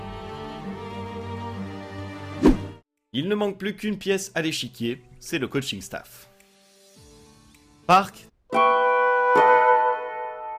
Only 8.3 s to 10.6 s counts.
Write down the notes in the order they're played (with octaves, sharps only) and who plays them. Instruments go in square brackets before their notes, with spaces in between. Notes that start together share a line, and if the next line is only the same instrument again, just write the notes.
[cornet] B4 [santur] E5 G5 C#6
[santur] A4 D#5 F#5